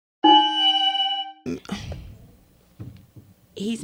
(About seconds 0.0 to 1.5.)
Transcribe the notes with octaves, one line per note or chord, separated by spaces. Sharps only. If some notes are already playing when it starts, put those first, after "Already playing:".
D#4 G5 F#7